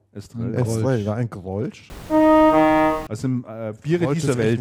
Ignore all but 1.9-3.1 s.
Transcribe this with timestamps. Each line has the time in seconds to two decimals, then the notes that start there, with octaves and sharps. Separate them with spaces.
2.10 D#4
2.51 D#3